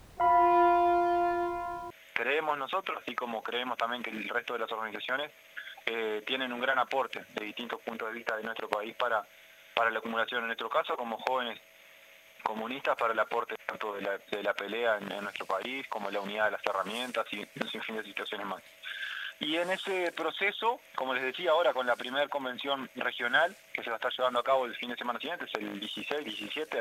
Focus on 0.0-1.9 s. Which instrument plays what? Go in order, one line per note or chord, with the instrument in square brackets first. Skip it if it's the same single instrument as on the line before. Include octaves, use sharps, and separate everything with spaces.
[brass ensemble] F4 [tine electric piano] F5 B5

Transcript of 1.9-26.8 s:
creemos nosotros, así como creemos también que el resto de las organizaciones eh, tienen un gran aporte de distintos puntos de vista de nuestro país para, para la acumulación, en nuestro caso como jóvenes comunistas para el aporte tanto de la, de la pelea en, nuestro país como la unidad de las herramientas y un sinfín de situaciones más. Y en ese proceso, como les decía ahora, con la primera convención regional, que se va a estar llevando a cabo el fin de semana siguiente, es el 16, 17